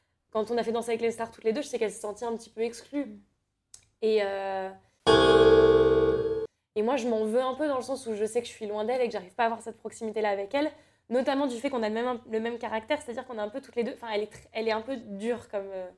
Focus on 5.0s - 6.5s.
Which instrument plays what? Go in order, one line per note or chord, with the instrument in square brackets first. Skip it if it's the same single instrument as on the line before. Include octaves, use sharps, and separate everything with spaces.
[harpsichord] C2 A3 G#5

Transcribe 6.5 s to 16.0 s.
et moi, je m'en veux un peu dans le sens où je sais que je suis loin d'elle et que j'arrive pas à avoir cette proximité-là avec elle, notamment du fait qu'on a le même, le même caractère, c'est-à-dire qu'on est un peu toutes les deux. Enfin, elle est, elle est un peu dure comme,